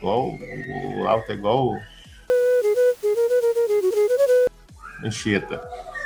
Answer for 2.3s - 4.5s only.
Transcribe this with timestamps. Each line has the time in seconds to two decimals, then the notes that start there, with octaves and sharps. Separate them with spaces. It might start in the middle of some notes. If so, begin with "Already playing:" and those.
Already playing: B4
2.63 G#4
2.76 B4
3.03 G#4
3.16 A#4
3.29 B4
3.42 A#4
3.55 A#4
3.68 G#4
3.82 F#4
3.92 A#4
3.95 G#4
4.09 B4
4.18 C#5
4.28 B4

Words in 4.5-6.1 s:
Anchieta.